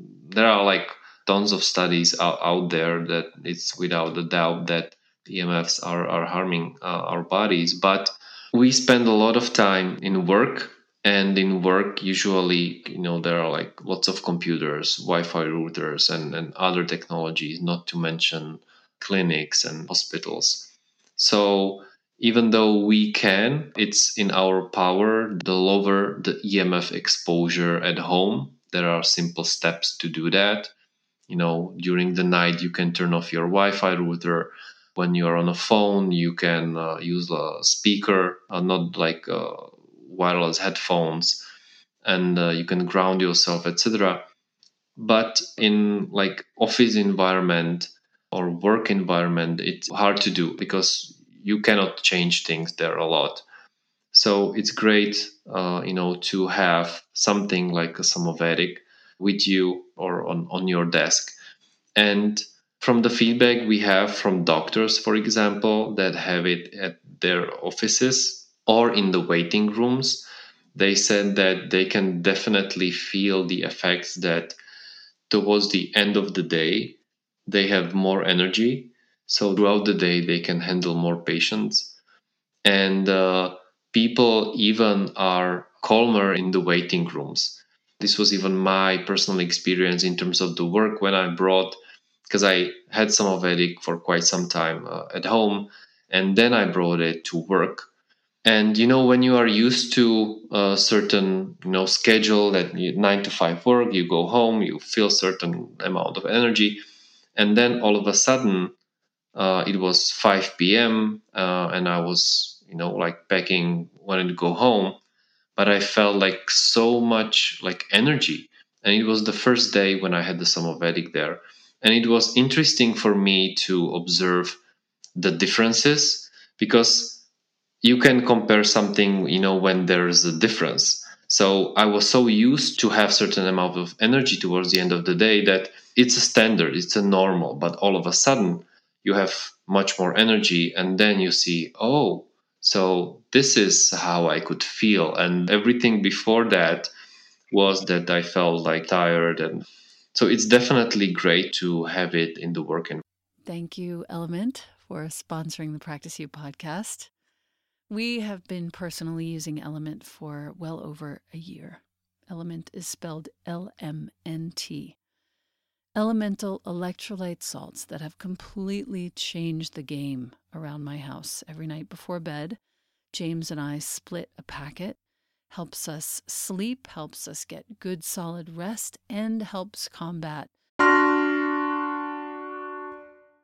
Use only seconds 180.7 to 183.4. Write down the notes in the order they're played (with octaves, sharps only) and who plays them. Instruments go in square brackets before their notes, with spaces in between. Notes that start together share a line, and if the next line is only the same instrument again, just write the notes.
[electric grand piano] D4 F#4 C6 F6 A#6